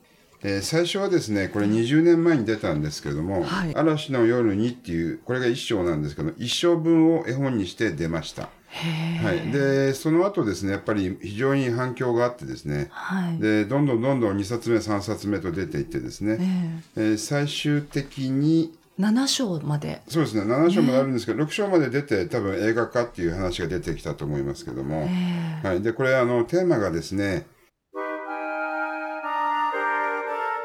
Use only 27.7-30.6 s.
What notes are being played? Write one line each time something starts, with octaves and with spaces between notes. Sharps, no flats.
D#4 G4 B4 C#6
D#4 G5 G#5 F6
D4 A#5 D#6
D4 G4 A#4 C5
A4 A#4 D5 A5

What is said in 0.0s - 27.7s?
えー最初はですねこれ20年前に出たんですけども「はい。嵐の夜に」っていうこれが一章なんですけど一章分を絵本にして出ました。はい、でその後ですねやっぱり非常に反響があってですね、はい。でどんどんどんどん2冊目3冊目と出ていってですね、えー。最終的に7章まで。そうですね、7章まであるんですけど、6章まで出て、多分映画化っていう話が出てきたと思いますけども、はい、で、これ、あの、テーマがですね、